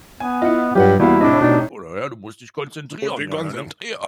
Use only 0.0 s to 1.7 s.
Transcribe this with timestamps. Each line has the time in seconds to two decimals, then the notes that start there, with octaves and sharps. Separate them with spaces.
0.20 B3 G#5
0.42 E4 F4 D#5 F#5
0.75 G2 F#3 G3 F4 G4 B4 F#5
0.99 E2 G3 A#3 B3 E4 F#4 F5
1.21 A2 C3 D4 D#5
1.41 B2 D#4 D5